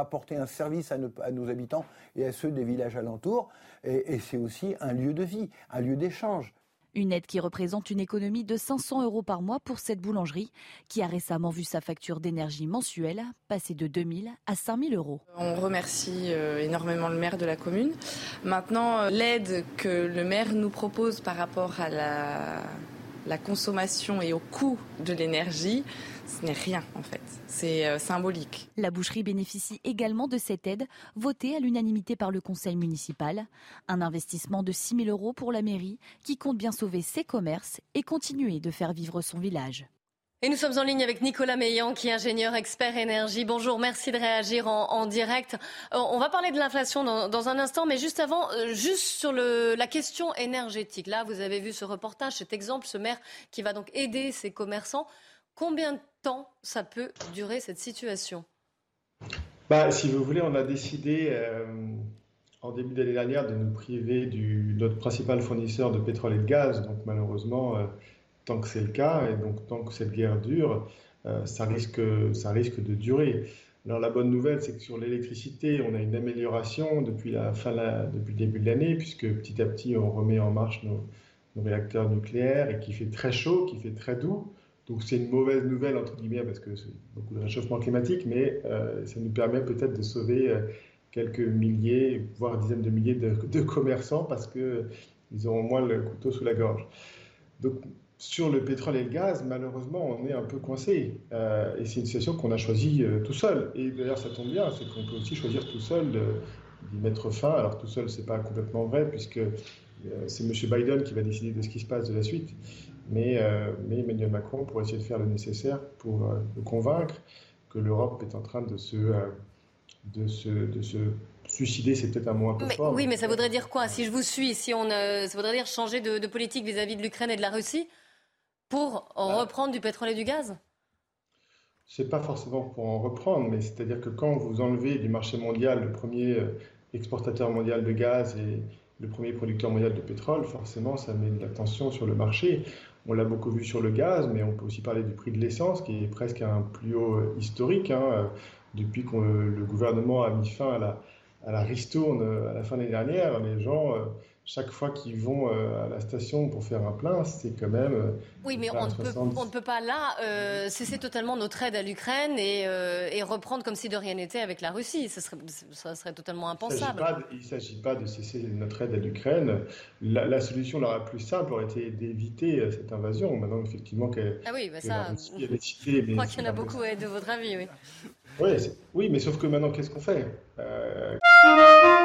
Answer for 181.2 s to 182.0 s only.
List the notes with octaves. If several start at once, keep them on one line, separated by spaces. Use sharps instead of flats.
F5
D#4
D#5
F4